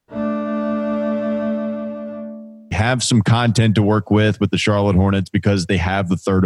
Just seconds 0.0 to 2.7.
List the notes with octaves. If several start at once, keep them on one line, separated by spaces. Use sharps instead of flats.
A3 D4